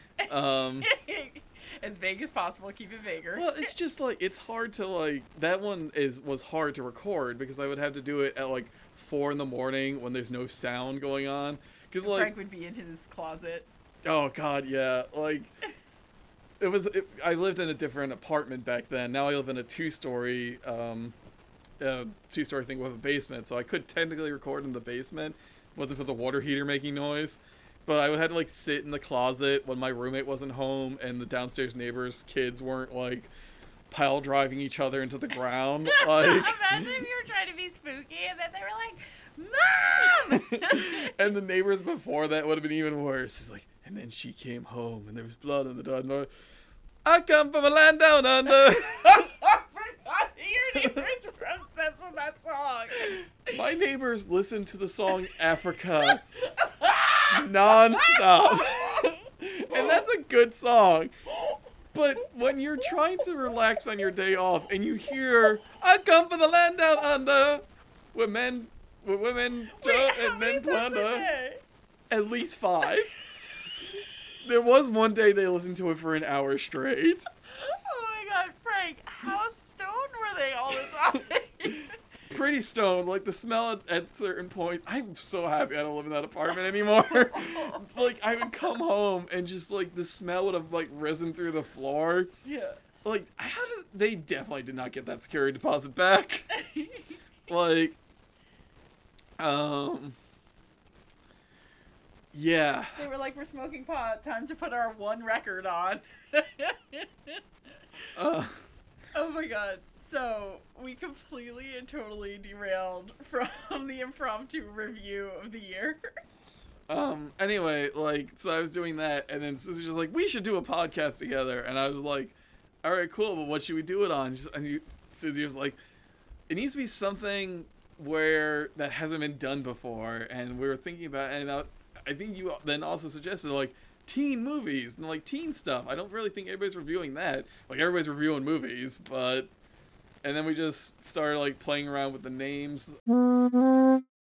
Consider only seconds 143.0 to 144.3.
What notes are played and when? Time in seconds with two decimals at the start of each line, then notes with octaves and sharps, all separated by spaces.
143.07 A#3
143.13 B3
143.52 B3
143.61 C4